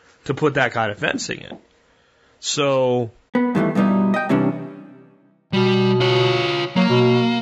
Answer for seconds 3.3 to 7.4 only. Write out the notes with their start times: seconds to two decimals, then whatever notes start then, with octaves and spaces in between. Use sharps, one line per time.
3.35 B3
3.55 G2 D#3 E3 A3
3.75 G2 B2 G3 D#4 E4
4.14 D#5 G5
4.29 C3 E3 G3 C#4 D4
5.53 B2 G3
6.01 F4 C#5
6.76 F#3 A#3
6.90 B2